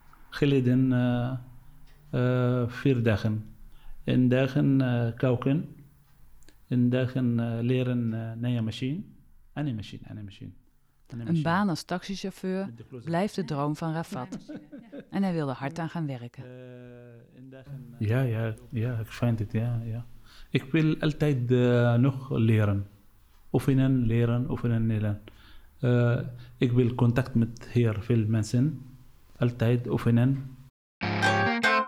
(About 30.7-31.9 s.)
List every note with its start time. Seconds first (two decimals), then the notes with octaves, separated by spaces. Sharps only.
31.03 G#2 F3
31.22 G4 C5 C#5
31.46 A#3
31.63 A3 C4 C5 F#5